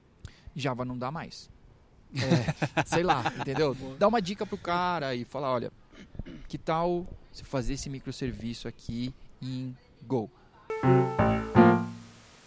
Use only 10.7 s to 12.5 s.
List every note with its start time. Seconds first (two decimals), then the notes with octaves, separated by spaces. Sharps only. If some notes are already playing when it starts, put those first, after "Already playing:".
Already playing: A4
10.83 C3 F#3
11.19 A1
11.55 A2 F3 A#3